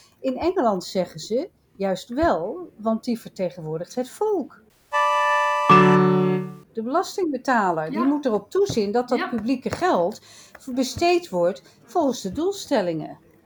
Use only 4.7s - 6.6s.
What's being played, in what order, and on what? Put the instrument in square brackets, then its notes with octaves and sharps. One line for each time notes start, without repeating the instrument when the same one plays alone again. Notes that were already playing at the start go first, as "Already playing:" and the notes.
[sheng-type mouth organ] D5 A5 B5
[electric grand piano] D3 F#3 E7 [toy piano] D6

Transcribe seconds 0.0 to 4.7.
In Engeland zeggen ze juist wel, want die vertegenwoordigt het volk.